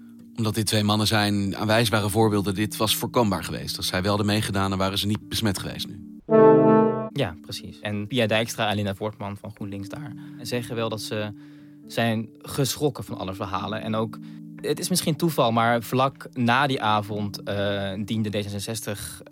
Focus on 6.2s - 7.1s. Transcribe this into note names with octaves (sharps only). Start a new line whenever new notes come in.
C3 D#3 A3
A3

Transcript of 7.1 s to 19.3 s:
Ja, precies. En Pia Dijkstra en Linda Voortman van GroenLinks daar zeggen wel dat ze zijn geschrokken van alle verhalen. En ook, het is misschien toeval, maar vlak na die avond uh, diende D66